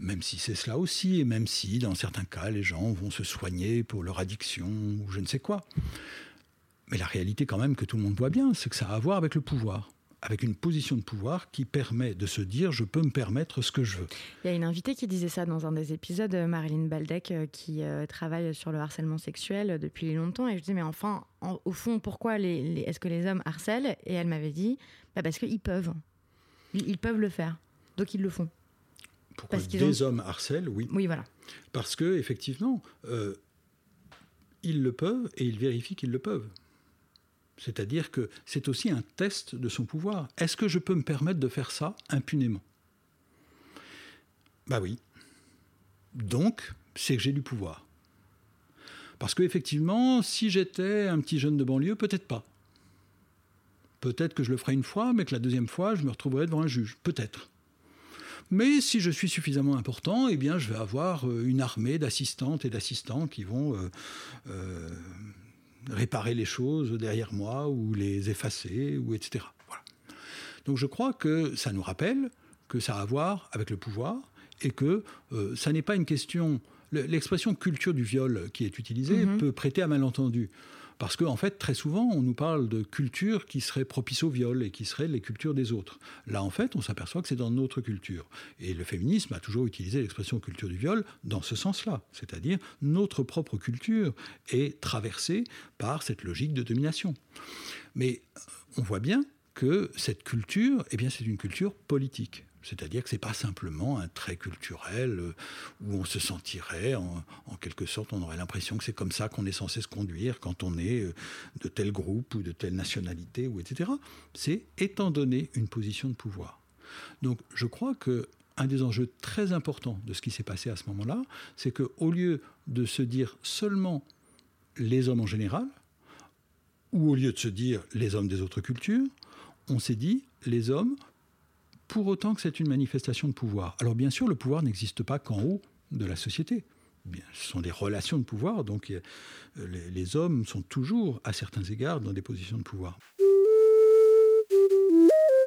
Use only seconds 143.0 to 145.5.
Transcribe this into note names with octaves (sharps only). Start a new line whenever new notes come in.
G4
A4
G4
G4
E4
D#5
C5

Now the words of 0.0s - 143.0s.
même si c'est cela aussi, et même si, dans certains cas, les gens vont se soigner pour leur addiction ou je ne sais quoi. Mais la réalité quand même que tout le monde voit bien, c'est que ça a à voir avec le pouvoir avec une position de pouvoir qui permet de se dire je peux me permettre ce que je veux. Il y a une invitée qui disait ça dans un des épisodes, Marilyn Baldec, euh, qui euh, travaille sur le harcèlement sexuel depuis longtemps. Et je dis mais enfin, au fond, pourquoi les, est-ce que les hommes harcèlent? Et elle m'avait dit bah parce qu'ils peuvent. Ils, peuvent le faire. Donc ils le font. Pourquoi Parce des hommes harcèlent, oui. Oui, voilà. Parce que effectivement, euh, ils le peuvent et ils vérifient qu'ils le peuvent. C'est-à-dire que c'est aussi un test de son pouvoir. Est-ce que je peux me permettre de faire ça impunément? Bah oui. Donc, c'est que j'ai du pouvoir. Parce qu'effectivement, si j'étais un petit jeune de banlieue, peut-être pas. Peut-être que je le ferai une fois, mais que la deuxième fois, je me retrouverai devant un juge. Peut-être. Mais si je suis suffisamment important, eh bien, je vais avoir euh, une armée d'assistantes et d'assistants qui vont euh, euh, réparer les choses derrière moi ou les effacer, ou etc. Voilà. Donc je crois que ça nous rappelle que ça a à voir avec le pouvoir et que euh, ça n'est pas une question. L'expression culture du viol qui est utilisée mhm. peut prêter à malentendu. Parce qu'en en fait, très souvent, on nous parle de culture qui serait propice au viol et qui serait les cultures des autres. Là, en fait, on s'aperçoit que c'est dans notre culture. Et le féminisme a toujours utilisé l'expression culture du viol dans ce sens-là. C'est-à-dire, notre propre culture est traversée par cette logique de domination. Mais on voit bien que cette culture, eh bien, c'est une culture politique. C'est-à-dire que ce n'est pas simplement un trait culturel euh, où on se sentirait, en, quelque sorte, on aurait l'impression que c'est comme ça qu'on est censé se conduire quand on est euh, de tel groupe ou de telle nationalité, ou etc. C'est étant donné une position de pouvoir. Donc je crois que un des enjeux très importants de ce qui s'est passé à ce moment-là, c'est qu'au lieu de se dire seulement les hommes en général, ou au lieu de se dire les hommes des autres cultures, on s'est dit les hommes pour autant que c'est une manifestation de pouvoir. Alors bien sûr, le pouvoir n'existe pas qu'en haut de la société. Ce sont des relations de pouvoir, donc euh, les, hommes sont toujours, à certains égards, dans des positions de pouvoir.